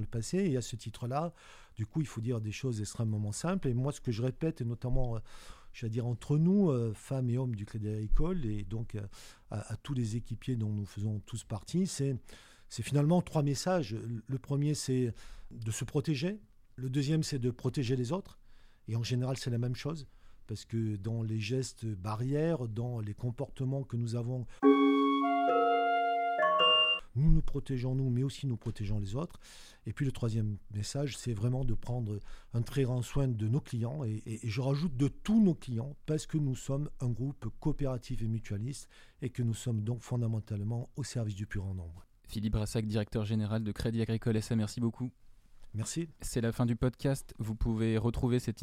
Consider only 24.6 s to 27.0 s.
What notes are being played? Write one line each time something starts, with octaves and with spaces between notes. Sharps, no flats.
C#4 G#4 C#6
F5
A#4 B4
D#5 C#6
B4 D6 F7